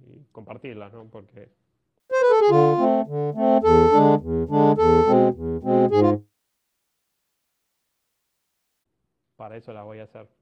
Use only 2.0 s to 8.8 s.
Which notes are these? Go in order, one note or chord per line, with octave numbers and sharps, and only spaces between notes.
C5
B4
A4
G#4
D3 F4
A3 C4
D3
A3 C4
E2 A4
D3 G#3 D4
E2
D3 G#3 D4
E2 A4
B2 G#3 C4
E2
B2 G#3 C4
G#2 G#4
F4